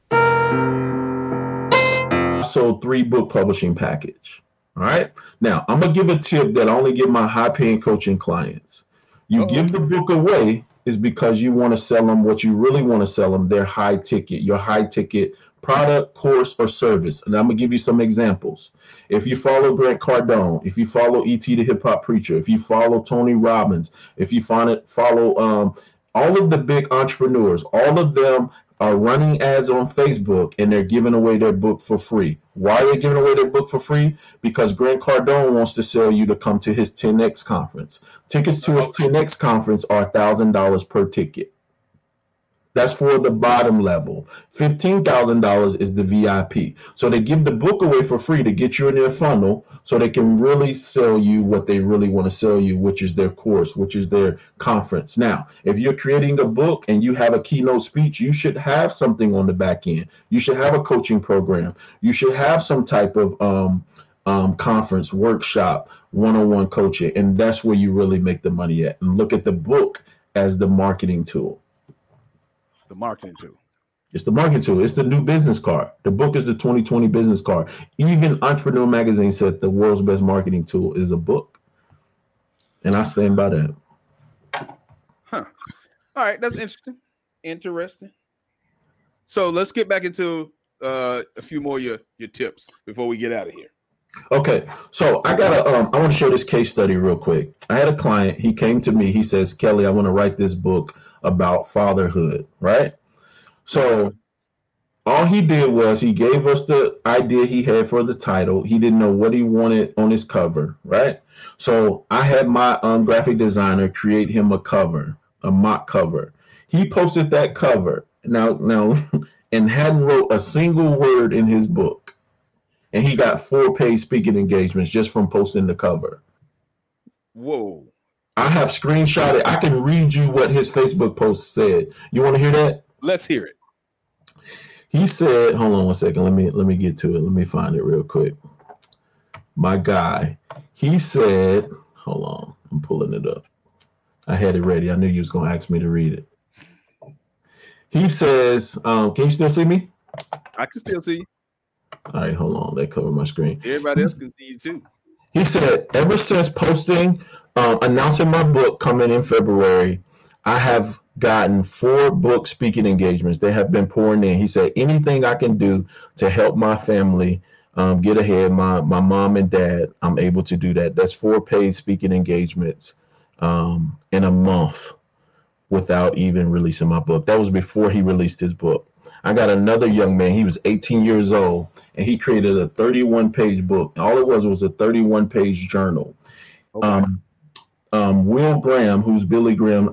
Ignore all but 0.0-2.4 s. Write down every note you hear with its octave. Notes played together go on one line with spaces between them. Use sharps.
F1 A#4
C3
C3
F1
F1 C5
F2